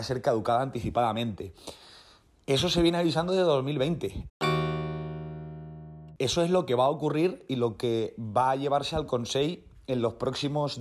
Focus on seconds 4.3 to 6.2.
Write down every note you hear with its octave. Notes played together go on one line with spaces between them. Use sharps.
D#2 F#4 D6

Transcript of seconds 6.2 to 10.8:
Eso es lo que va a ocurrir y lo que va a llevarse al Consejo en los próximos